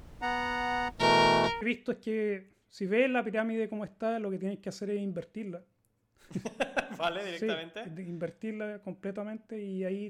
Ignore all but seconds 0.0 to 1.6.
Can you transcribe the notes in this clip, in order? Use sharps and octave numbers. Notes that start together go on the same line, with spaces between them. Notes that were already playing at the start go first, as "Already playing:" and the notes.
B3 F#5 A#5
B2 E3 A3 A#4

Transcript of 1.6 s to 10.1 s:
he visto es que si ves la pirámide como está, lo que tienes que hacer es invertirla ¿Vale? Directamente. invertirla completamente y ahí